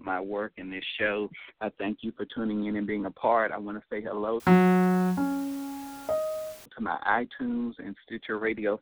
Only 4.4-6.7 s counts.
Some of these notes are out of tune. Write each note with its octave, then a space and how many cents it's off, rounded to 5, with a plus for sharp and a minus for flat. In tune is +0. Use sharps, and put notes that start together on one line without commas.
F#3 -20
C#4 +0
D#5 +5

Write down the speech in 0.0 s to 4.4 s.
my work in this show. I thank you for tuning in and being a part. I want to say hello